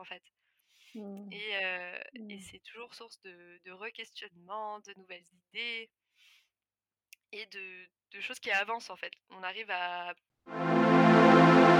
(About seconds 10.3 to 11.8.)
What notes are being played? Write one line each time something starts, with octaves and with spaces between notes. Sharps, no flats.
E3 A3 C4 F4